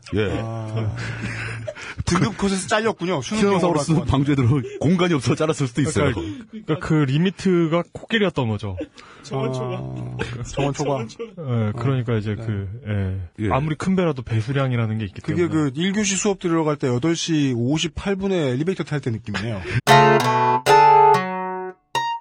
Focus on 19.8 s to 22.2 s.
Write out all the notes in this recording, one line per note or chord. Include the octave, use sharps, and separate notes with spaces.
C#3 A3 F4 A#5
B2 A3
D3 G#4 F5 A5
F#3
A#5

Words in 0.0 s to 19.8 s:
예. 등급 컷에서 잘렸군요. 수능 티라노사우루스는 방주에 들어 공간이 없어서 잘랐을 수도 있어요. 그러니까 그 리미트가 코끼리였던 거죠. 정원 초과. 정원 초과. 예, 그러니까 이제 그 예. 예. 아무리 큰 배라도 배수량이라는 게 있기 그게 때문에. 그 1교시 수업 들어갈 때 8시 58분에 엘리베이터 탈 때 느낌이네요.